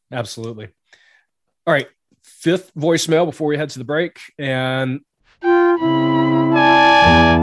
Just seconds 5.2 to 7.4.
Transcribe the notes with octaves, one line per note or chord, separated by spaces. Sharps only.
F4 G5
C#3 C4 E4 B5
D5 G#5 A5
E2 E3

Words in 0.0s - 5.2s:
absolutely. All right, fifth voicemail before we head to the break, and